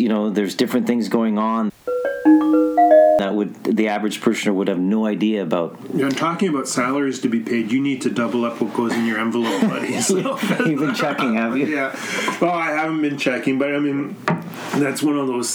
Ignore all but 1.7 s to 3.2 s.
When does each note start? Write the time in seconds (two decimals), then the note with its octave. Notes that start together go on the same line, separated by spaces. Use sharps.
1.87 B4
2.05 C#5
2.25 D#4
2.41 D6
2.53 B4
2.77 F5
2.91 D#5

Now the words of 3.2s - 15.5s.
that would the average parishioner would have no idea about. Yeah, and talking about salaries to be paid, you need to double up what goes in your envelope, buddy. So, You've been checking, have you? yeah. Well, I haven't been checking, but I mean, that's one of those